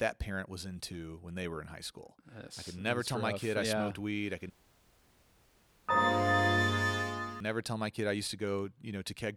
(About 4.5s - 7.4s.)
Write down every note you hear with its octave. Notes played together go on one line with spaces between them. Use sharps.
G2 G#3 A#3 F4 C5 A#5 D#6 A6